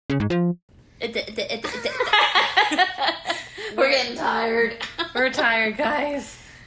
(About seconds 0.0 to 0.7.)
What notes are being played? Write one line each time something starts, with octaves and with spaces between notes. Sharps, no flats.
C#3
G#2
F3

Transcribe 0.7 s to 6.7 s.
At the, at the, at the, at the We're getting tired. We're tired, guys.